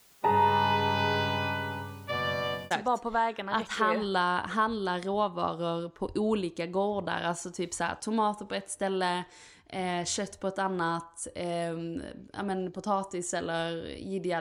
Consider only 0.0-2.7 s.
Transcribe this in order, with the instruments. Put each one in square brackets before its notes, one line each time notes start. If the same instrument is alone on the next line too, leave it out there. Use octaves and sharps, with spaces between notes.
[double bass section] G2 C#3 [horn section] G#3 G4 B4 [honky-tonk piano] G#4 A5 A#5
[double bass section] F#1 [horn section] B2 D5